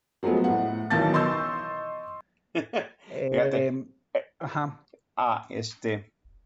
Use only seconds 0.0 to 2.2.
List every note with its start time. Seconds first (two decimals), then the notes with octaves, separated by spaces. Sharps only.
0.23 F3 F#3 G#3 A3 B3
0.44 A2 F#5
0.90 B1 D#3 E3 A5 G6 A6
1.13 D#5 C6 C#6 E6 G6